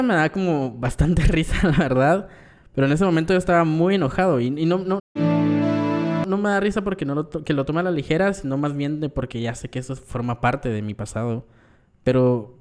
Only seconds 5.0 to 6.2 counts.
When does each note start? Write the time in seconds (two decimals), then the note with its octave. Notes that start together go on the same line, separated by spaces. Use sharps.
5.15 A2 E3 D4
5.61 E4